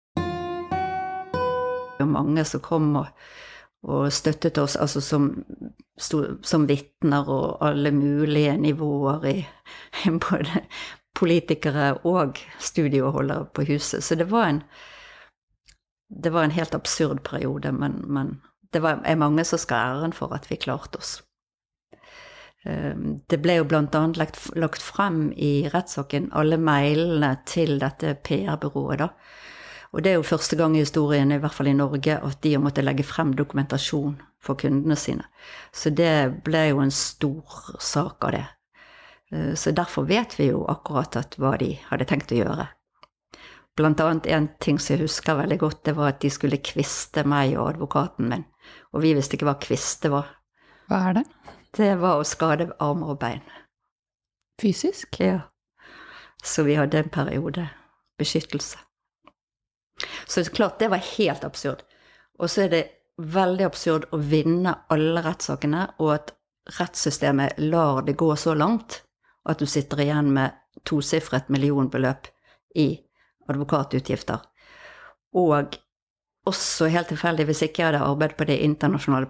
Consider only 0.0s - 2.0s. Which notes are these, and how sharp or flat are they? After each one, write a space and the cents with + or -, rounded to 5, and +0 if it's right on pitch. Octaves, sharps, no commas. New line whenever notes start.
F4 +10
F#4 +30
B4 +20